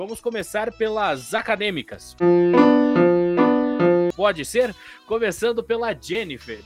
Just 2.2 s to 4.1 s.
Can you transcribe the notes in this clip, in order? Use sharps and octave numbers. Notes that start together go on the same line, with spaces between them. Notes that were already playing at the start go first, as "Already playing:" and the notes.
Already playing: F3
B3 D4
F3
B3 D4
F3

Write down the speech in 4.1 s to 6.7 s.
Pode ser? Começando pela Jennifer.